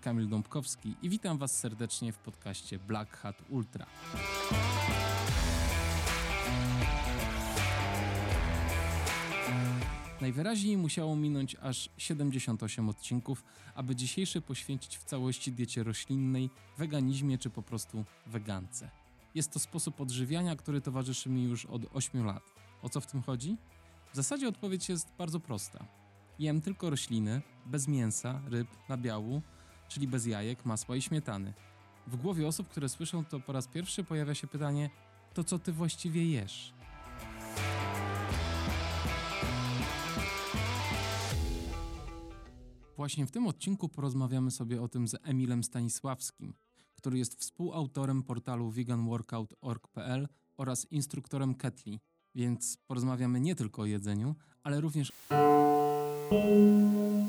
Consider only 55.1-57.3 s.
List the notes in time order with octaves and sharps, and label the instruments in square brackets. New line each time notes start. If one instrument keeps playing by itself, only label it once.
[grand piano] D3
[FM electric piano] G#3